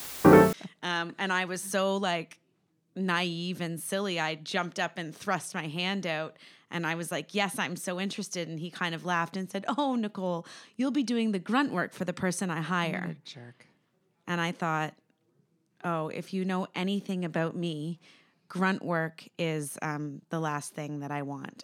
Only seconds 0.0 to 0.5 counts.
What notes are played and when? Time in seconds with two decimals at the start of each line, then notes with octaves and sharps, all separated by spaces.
0.24 G2 D#3 F#3 A3 C4 G4
0.33 A4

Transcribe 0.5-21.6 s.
um, and I was so like naive and silly. I jumped up and thrust my hand out and I was like, Yes, I'm so interested. And he kind of laughed and said, Oh, Nicole, you'll be doing the grunt work for the person I hire. jerk And I thought, Oh, if you know anything about me, grunt work is um, the last thing that I want.